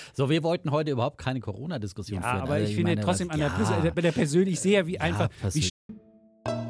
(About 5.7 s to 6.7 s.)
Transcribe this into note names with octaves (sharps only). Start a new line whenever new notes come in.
A3
A#2 D#4 E5